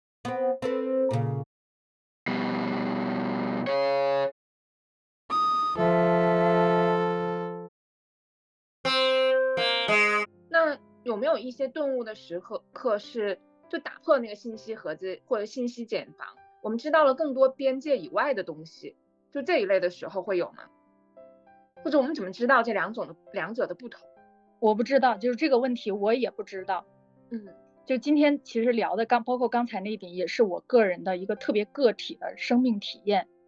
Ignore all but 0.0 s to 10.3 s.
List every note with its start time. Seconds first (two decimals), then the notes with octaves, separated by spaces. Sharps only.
0.25 B3 C4
0.62 C4 A4 B4
1.11 A#2 C#3
2.28 B2 G3
3.67 G#4 C#5
5.30 D#6
5.78 F3 A4 E5
8.85 C4
9.57 A#3
9.88 G#3